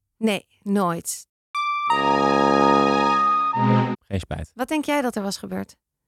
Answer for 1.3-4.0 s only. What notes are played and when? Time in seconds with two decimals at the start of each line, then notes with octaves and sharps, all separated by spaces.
1.55 D6
1.90 C#2 G#5 A#5 D#6
3.53 B2 G#3 C4 A#5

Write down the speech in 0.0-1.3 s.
Nee, nooit.